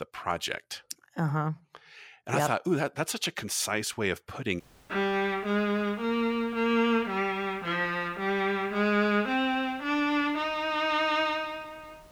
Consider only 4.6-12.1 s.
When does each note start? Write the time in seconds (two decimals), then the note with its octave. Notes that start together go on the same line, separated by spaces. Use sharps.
4.90 G3
5.45 G#3
6.00 A#3
6.55 A#3
7.09 G3
7.64 F3
8.19 G3
8.73 G#3
9.28 C4
9.83 D4
10.38 D#4